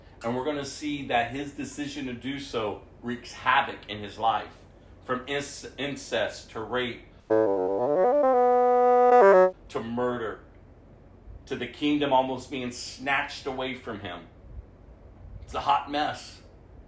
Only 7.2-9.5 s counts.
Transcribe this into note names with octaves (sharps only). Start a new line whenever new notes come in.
A2
G2
F#2
G2
B2
D3
F#3
B3
D4
C4
B3
B3
G3
F#3